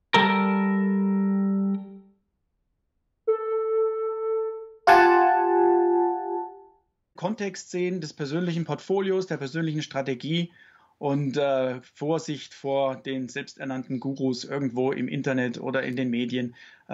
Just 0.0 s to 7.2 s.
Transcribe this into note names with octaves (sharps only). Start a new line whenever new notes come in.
G3 A4 A#4
A4
F4 G4 F#5 G#5 A5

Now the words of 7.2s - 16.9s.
Kontext sehen des persönlichen Portfolios, der persönlichen Strategie und äh, Vorsicht vor den selbsternannten Gurus irgendwo im Internet oder in den Medien, äh,